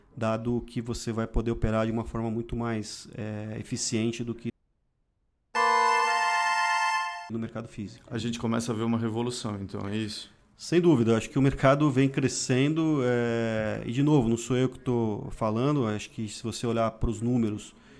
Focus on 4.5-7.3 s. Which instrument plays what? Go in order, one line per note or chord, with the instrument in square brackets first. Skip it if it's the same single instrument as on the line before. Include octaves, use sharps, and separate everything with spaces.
[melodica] A#3 B4 [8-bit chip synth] A5 C6
[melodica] F5 A#5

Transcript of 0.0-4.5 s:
dado que você vai poder operar de uma forma muito mais é, eficiente do que